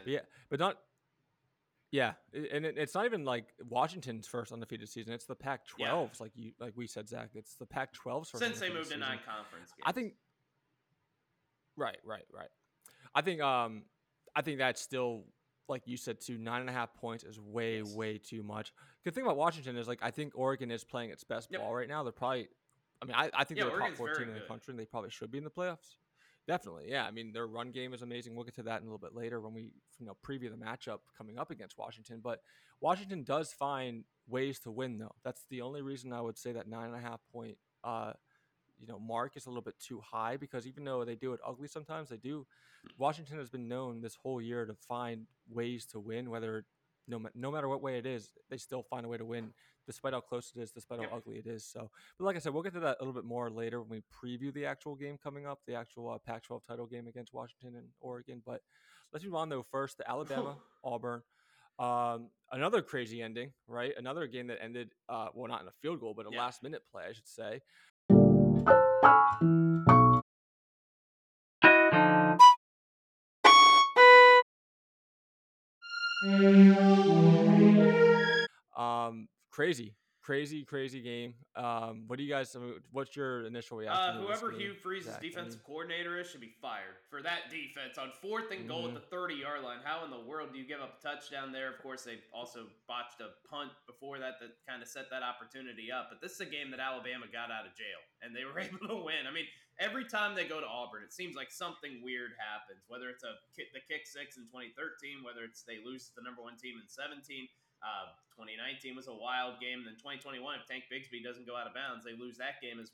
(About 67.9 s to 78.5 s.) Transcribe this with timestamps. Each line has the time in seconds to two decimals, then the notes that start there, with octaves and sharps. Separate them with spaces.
68.10 D2 A#2 G3
68.66 C5 A5 E6 F#6
69.03 G#5 B5 C#6 E6 F6
69.41 E3
69.87 B1 C#6
71.64 E4 F#4 D#5
71.92 D3 F3 D#4
72.40 B5
73.45 C#6
73.97 B4
75.80 F6
76.20 G3
76.73 G4
77.05 E3
77.37 G#3
77.76 A#4
78.08 G#6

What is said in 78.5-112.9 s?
Um, crazy, crazy, crazy game. Um, what do you guys? What's your initial reaction? Uh, whoever Hugh Freeze's Zach? I mean- defensive coordinator is should be fired for that defense on fourth and goal Mhm. at the 30 yard line. How in the world do you give up a touchdown there? Of course, they also botched a punt before that that kind of set that opportunity up. But this is a game that Alabama got out of jail and they were able to win. I mean, every time they go to Auburn, it seems like something weird happens. Whether it's a kick, the kick six in 2013, whether it's they lose to the number one team in 17. Uh, 2019 was a wild game. Then 2021, if Tank Bigsby doesn't go out of bounds, they lose that game as